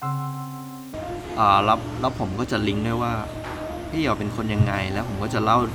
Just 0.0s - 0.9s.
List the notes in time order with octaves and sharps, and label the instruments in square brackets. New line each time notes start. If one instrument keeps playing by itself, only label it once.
[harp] C#3 C4 [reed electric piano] F#5 C6 E6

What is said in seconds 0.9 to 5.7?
อ่าแล้วแล้วผมก็จะลิงก์ด้วยว่าพี่เอ๋เป็นคนยังไง แล้วผมก็จะเล่า